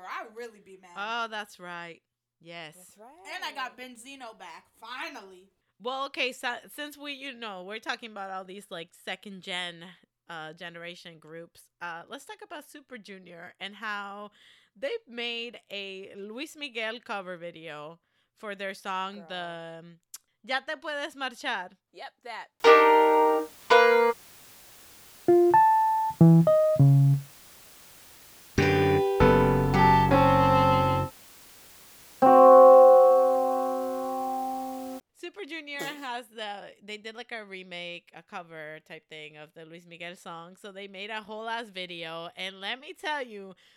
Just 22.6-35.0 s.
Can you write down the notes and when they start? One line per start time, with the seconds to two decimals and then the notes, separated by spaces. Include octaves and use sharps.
22.64 D4 D#4 G4 A#4
23.70 A#3 B4 F5
25.28 F4
25.54 A5
26.21 E3
26.47 D#5
26.79 C#3
28.58 F#2 D3 G4 B4
29.20 F#1 F#2 B3 A4
29.74 F#3 G4 A5
30.11 C4 C#4 A5
32.22 C4 F#4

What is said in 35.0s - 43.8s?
Super Junior has the they did like a remake, a cover type thing of the Luis Miguel song. So they made a whole ass video and let me tell you,